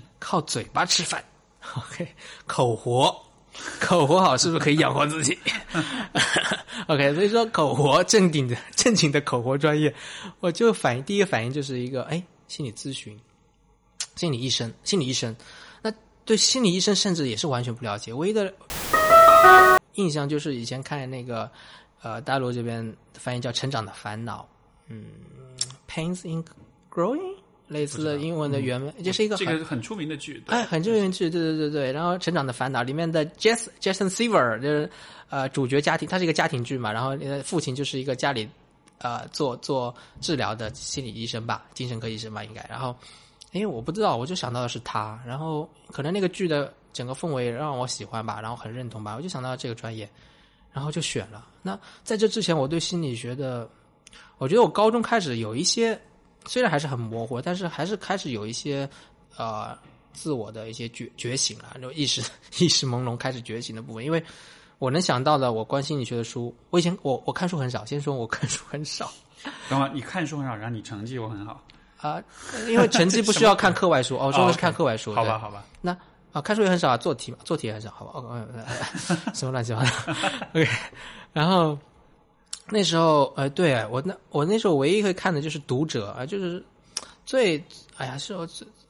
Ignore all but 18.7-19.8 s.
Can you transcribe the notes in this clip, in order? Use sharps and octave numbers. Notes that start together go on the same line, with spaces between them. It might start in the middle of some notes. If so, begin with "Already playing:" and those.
D#5
E5
D#6
F#4
D#5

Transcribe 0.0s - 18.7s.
靠嘴巴吃饭。OK，口活，口活好是不是可以养活自己？OK，所以说口活正经的正经的口活专业，我就反应第一个反应就是一个哎，心理咨询，心理医生，心理医生。那对心理医生甚至也是完全不了解，唯一的